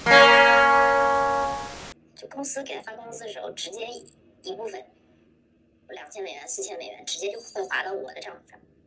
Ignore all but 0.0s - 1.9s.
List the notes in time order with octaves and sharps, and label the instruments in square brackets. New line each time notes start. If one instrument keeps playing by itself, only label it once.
[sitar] A#3 C#4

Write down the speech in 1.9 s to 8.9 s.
就公司给他发工资的时候，直接一部分两千美元、四千美元，直接就会划到我的账户上，